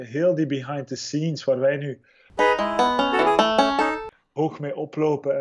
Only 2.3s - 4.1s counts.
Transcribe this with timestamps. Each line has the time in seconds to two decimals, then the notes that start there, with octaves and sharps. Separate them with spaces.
2.39 D#4 G#4 B4
2.59 G#3 E4
2.79 B3
2.99 C#4
3.13 F#4 A4
3.19 E3
3.26 G#4
3.39 A3
3.58 C#4
3.79 D#4 A4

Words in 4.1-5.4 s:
hoog mee oplopen.